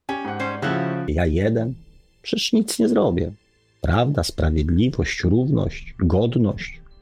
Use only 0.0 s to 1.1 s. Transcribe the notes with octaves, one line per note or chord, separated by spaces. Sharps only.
C#4 G4 G#5
G#2 F#5
G3 C#4 C5
C#3 F3 E4 F#4 G4 F#5 E6 F#6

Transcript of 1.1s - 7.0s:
Ja jeden? Przecież nic nie zrobię. Prawda, sprawiedliwość, równość, godność,